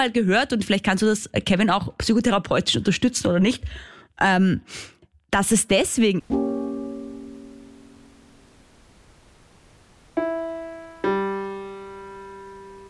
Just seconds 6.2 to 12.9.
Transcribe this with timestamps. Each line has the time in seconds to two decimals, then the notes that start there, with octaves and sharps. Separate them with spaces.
6.30 A#3 C#4 G4
10.17 E4
11.04 G3